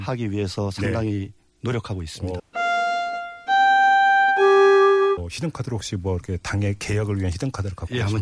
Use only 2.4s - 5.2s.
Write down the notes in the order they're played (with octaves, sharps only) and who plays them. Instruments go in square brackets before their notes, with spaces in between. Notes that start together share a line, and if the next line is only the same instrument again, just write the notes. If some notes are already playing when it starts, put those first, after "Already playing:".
[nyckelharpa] F5
G5
[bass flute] G4 [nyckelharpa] G#5